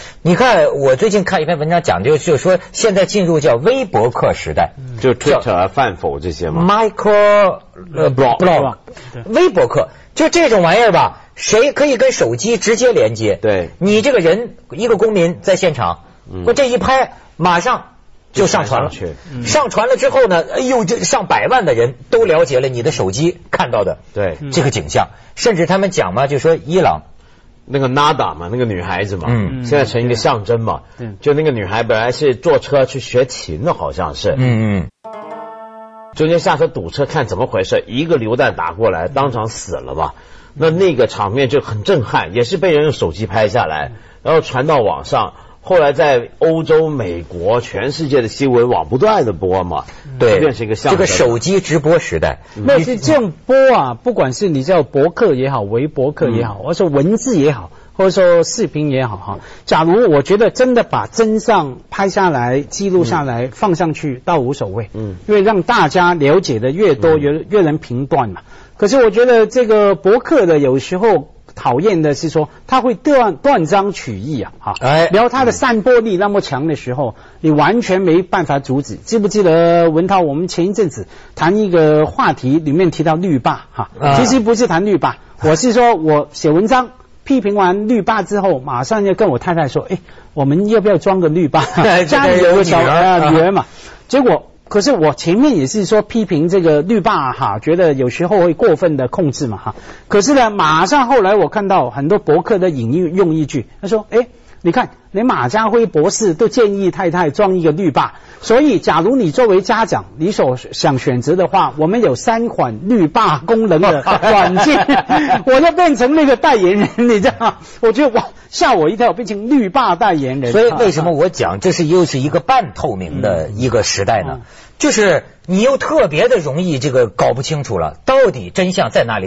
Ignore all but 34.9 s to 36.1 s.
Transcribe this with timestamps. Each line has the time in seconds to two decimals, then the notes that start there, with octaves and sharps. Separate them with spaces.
35.04 A3
35.13 G#3
35.22 D#3
35.31 A3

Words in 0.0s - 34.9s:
你看，我最近看一篇文章讲，就就是说现在进入叫微博客时代，就 Twitter 啊、饭否这些嘛。micro 呃 blog 微博客，就这种玩意儿吧，谁可以跟手机直接连接？对。你这个人一个公民在现场，嗯。我这一拍，马上就上传了。上去。嗯。上传了之后呢，哎呦，这上百万的人都了解了你的手机看到的对，这个景象，甚至他们讲嘛，就说伊朗，那个 Nada 嘛，那个女孩子嘛，嗯。现在成一个象征嘛。嗯。就那个女孩本来是坐车去学琴的，好像是，嗯嗯。